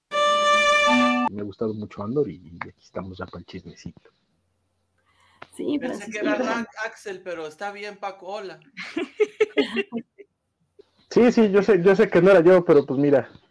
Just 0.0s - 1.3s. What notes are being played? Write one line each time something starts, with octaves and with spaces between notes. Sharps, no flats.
D5
B3 A5